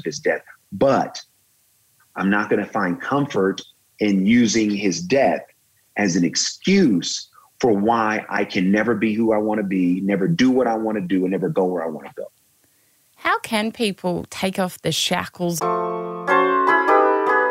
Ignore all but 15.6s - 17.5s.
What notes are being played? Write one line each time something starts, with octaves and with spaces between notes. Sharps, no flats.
F3 A3 C#6
C#4 F#4 C5 A5
E4 G#4 B5
D#4 G4 A4 B4
B3 G#4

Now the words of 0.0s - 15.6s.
of his death but I'm not going to find comfort in using his death as an excuse for why I can never be who I want to be, never do what I want to do, and never go where I want to go. How can people take off the shackles